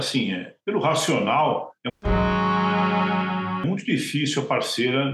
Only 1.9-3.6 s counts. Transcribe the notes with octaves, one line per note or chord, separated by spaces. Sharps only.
G#2 D#3 F#3 G#3 C#4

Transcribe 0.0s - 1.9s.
assim, é, pelo racional, é